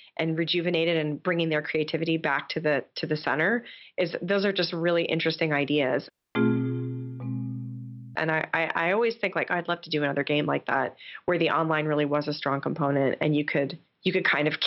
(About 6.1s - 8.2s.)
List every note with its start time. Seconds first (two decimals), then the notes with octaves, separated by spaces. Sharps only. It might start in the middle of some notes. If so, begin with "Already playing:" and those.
6.35 B2 A3 C4 F4 G#4
7.20 B2 G#3 C4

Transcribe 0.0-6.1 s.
and rejuvenated and bringing their creativity back to the to the center is those are just really interesting ideas.